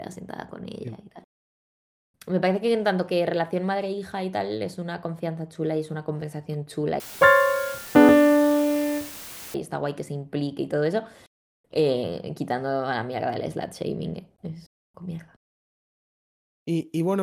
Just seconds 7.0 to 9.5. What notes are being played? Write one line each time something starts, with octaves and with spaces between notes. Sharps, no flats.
C5 C#5 C6 F6 A6
B3 D4 G#4
D4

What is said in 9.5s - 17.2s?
y está guay que se implique y todo eso, eh, quitando a la mierda del slut shaming, eh, es con mierda. Y, y bueno,